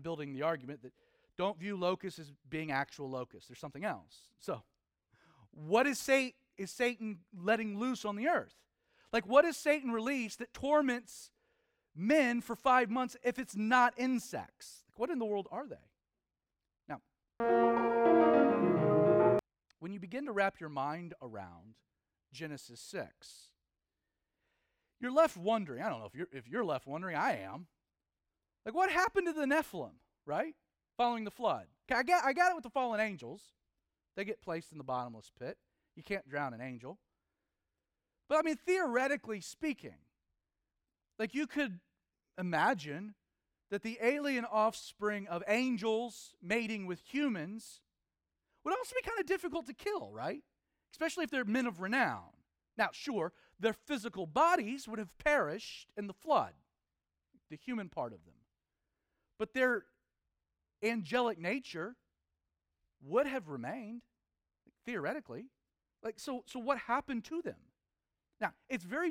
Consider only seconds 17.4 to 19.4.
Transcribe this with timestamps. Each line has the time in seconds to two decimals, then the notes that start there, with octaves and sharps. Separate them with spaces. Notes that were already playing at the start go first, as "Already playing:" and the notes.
Already playing: A#3
17.48 F#4
17.63 A#4
17.77 A#3 A#4
18.05 E4
18.20 D#4
18.34 C#4
18.49 G#3
18.62 E3 G#3
18.76 D#3
18.91 D#3
19.05 A#2
19.19 B2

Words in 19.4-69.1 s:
when you begin to wrap your mind around Genesis 6, you're left wondering. I don't know if you're, if you're left wondering, I am. Like, what happened to the Nephilim, right? Following the flood. Okay, I got, I got it with the fallen angels. They get placed in the bottomless pit. You can't drown an angel. But I mean, theoretically speaking, like you could imagine that the alien offspring of angels mating with humans would also be kind of difficult to kill, right? Especially if they're men of renown. Now, sure, their physical bodies would have perished in the flood, the human part of them. But their angelic nature would have remained, theoretically. Like, so, so what happened to them? Now, it's very